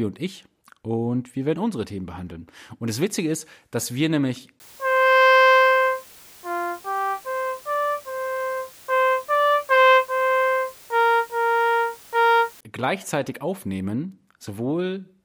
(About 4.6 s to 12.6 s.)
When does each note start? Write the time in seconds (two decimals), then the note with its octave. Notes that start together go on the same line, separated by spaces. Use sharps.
4.82 C5
6.45 F4
6.85 G4
7.26 C5
7.67 D5
8.07 C5
8.89 C5
9.29 D5
9.70 C5
10.10 C5
10.91 A#4
11.32 A#4
12.13 A#4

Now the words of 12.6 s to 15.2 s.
gleichzeitig aufnehmen, sowohl